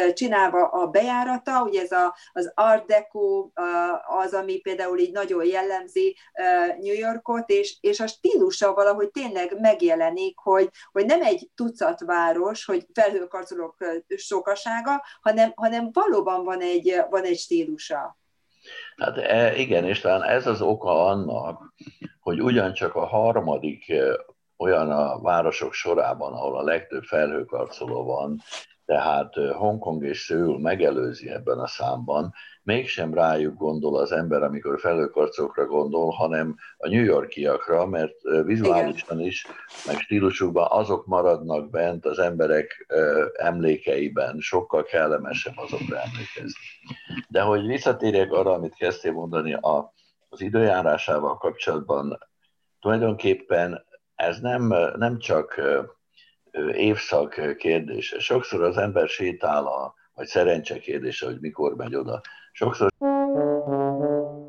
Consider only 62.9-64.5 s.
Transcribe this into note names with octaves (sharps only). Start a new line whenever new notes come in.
C#4
D3
C#3
D3